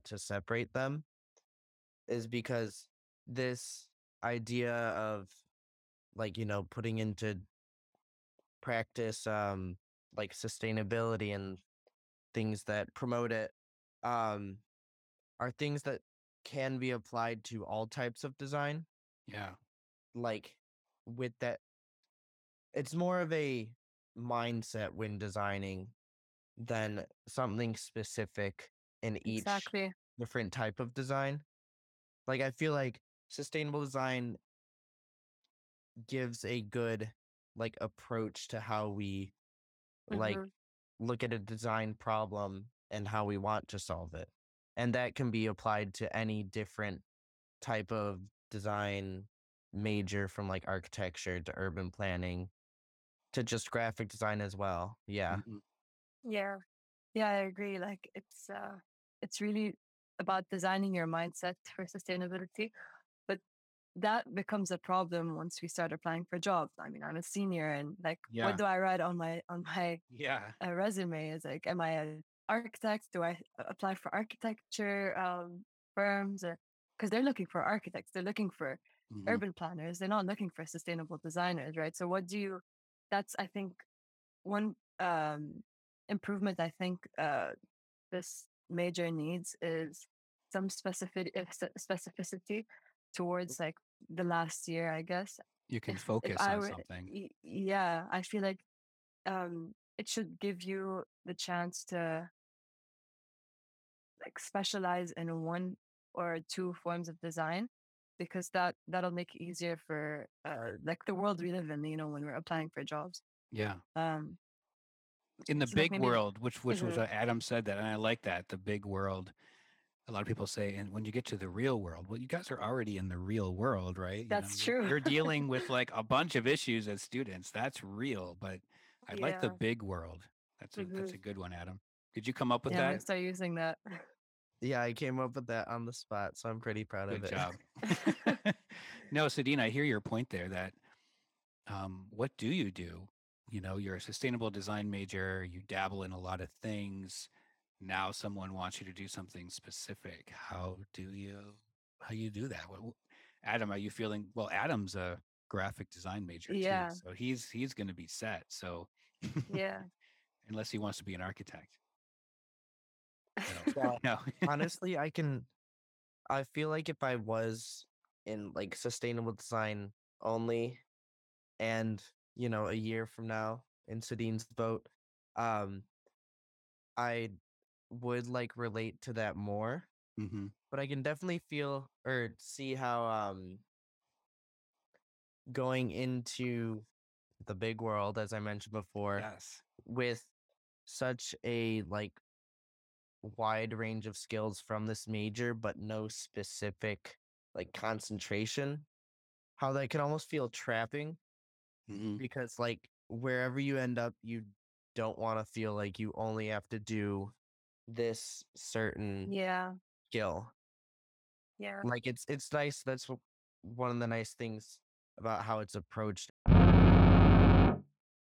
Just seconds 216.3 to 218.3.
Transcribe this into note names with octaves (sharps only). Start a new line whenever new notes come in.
G1 F2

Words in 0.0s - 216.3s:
to separate them, is because this idea of like, you know, putting into practice um like sustainability and things that promote it um are things that can be applied to all types of design Yeah. like with that it's more of a mindset when designing than something specific in each Exactly. different type of design like i feel like sustainable design gives a good like approach to how we like Mhm. look at a design problem and how we want to solve it. And that can be applied to any different type of design major from like architecture to urban planning to just graphic design as well. Yeah. Mhm. Yeah. Yeah, I agree. Like it's uh it's really about designing your mindset for sustainability. But that becomes a problem once we start applying for jobs. I mean, I'm a senior and like Yeah. what do I write on my on my Yeah. uh, resume? Is like, am I an architect? Do I apply for architecture um firms or because they're looking for architects, they're looking for Mhm. urban planners, they're not looking for sustainable designers, right? So what do you that's I think one um improvement I think uh this major needs is some specific uh, specificity towards like the last year, I guess. You can If if focus I on were something. yeah, I feel like um it should give you the chance to like specialize in one or two forms of design because that that'll make it easier for uh like the world we live in, you know, when we're applying for jobs. Yeah. Um In the so like big maybe world, which which was Mhm. what Adam said that, and I like that, the big world. A lot of people say, and when you get to the real world, well, you guys are already in the real world, right? You that's you're, true. you're dealing with like a bunch of issues as students. That's real, but I like the big world. That's a that's hmm a good one, Adam. Did you come up with Yeah, I'm gonna that? start using that. Yeah, I came up with that on the spot, so I'm pretty proud of Good it. job. no, Sadine, I hear your point there that um, what do you do? You know, you're a sustainable design major, you dabble in a lot of things. Now someone wants you to do something specific. How do you how you do that? What, Adam, are you feeling well, Adam's a graphic design major too, yeah, so he's he's going to be set. So yeah. unless he wants to be an architect. Well, No. honestly, I can I feel like if I was in like sustainable design only and you know a year from now in Sadine's boat, um I would like relate to that more. hmm But I can definitely feel or see how um going into the big world, as I mentioned before, Yes. with such a like wide range of skills from this major, but no specific like concentration, how that can almost feel trapping hmm because like wherever you end up, you don't want to feel like you only have to do this certain Yeah, skill. yeah. Like it's it's nice. That's one of the nice things about how it's approached